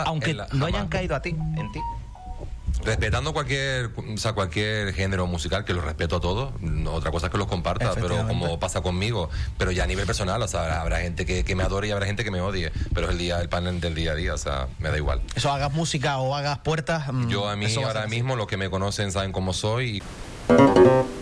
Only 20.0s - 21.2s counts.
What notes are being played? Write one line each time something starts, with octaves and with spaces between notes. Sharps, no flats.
E2
C#3
G2
F#2
C3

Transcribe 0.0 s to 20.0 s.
Aunque la- no hayan caído a ti, en ti. Respetando cualquier, o sea, cualquier género musical, que lo respeto a todos, otra cosa es que los comparta, pero como pasa conmigo, pero ya a nivel personal, o sea, habrá gente que, que me adore y habrá gente que me odie, pero es el día, el panel del día a día, o sea, me da igual. Eso hagas música o hagas puertas. mm, Yo a mí a ahora mismo los que me conocen saben cómo soy y